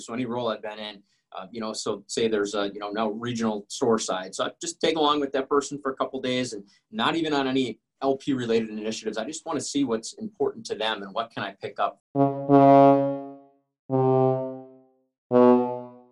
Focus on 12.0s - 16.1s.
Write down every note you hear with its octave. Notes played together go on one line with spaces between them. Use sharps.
C#3
C#3
C3
B2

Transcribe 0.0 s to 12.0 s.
So any role I've been in uh, you know, so say there's a, you know, now regional store side. So I just take along with that person for a couple days and not even on any LP related initiatives. I just want to see what's important to them and what can I pick up